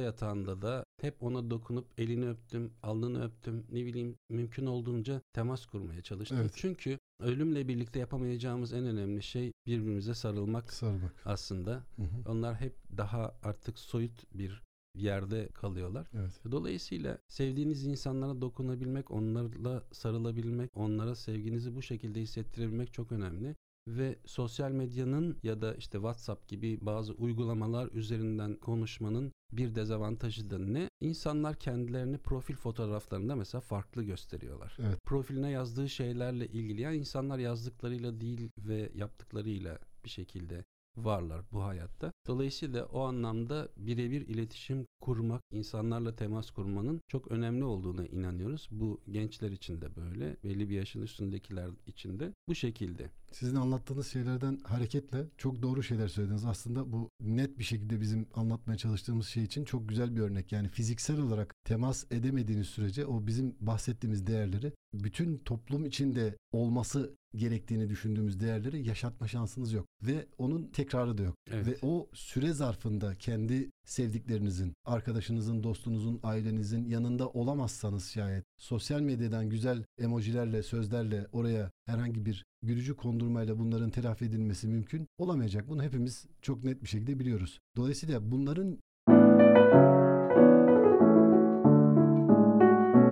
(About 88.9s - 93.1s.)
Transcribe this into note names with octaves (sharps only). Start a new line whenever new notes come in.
A2 E3 B3 D4
D5
B4
C#3 F#3 C#4 E5
B4
E3 B3 D4 C#5
B4
A4
G#4
F#4
E3 A3 C#4
E4
F#4
D3 A3 D4
E4
A2 G#3 D4
F#4
B2 A3 C#4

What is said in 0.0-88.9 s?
yatağında da hep ona dokunup elini öptüm, alnını öptüm, ne bileyim mümkün olduğunca temas kurmaya çalıştım. Evet. Çünkü ölümle birlikte yapamayacağımız en önemli şey birbirimize sarılmak Sarılmak. aslında. Hı hı. Onlar hep daha artık soyut bir yerde kalıyorlar. Evet. Dolayısıyla sevdiğiniz insanlara dokunabilmek, onlarla sarılabilmek, onlara sevginizi bu şekilde hissettirebilmek çok önemli. Ve sosyal medyanın ya da işte WhatsApp gibi bazı uygulamalar üzerinden konuşmanın bir dezavantajı da ne? İnsanlar kendilerini profil fotoğraflarında mesela farklı gösteriyorlar. Evet. Profiline yazdığı şeylerle ilgili yani insanlar yazdıklarıyla değil ve yaptıklarıyla bir şekilde varlar bu hayatta. Dolayısıyla o anlamda birebir iletişim kurmak, insanlarla temas kurmanın çok önemli olduğuna inanıyoruz. Bu gençler için de böyle, belli bir yaşın üstündekiler için de bu şekilde. Sizin anlattığınız şeylerden hareketle çok doğru şeyler söylediniz. Aslında bu net bir şekilde bizim anlatmaya çalıştığımız şey için çok güzel bir örnek. Yani fiziksel olarak temas edemediğiniz sürece o bizim bahsettiğimiz değerleri bütün toplum içinde olması gerektiğini düşündüğümüz değerleri yaşatma şansınız yok ve onun tekrarı da yok. Evet. Ve o süre zarfında kendi sevdiklerinizin, arkadaşınızın, dostunuzun, ailenizin yanında olamazsanız şayet sosyal medyadan güzel emojilerle, sözlerle oraya herhangi bir gülücü kondurmayla bunların telafi edilmesi mümkün olamayacak. Bunu hepimiz çok net bir şekilde biliyoruz. Dolayısıyla bunların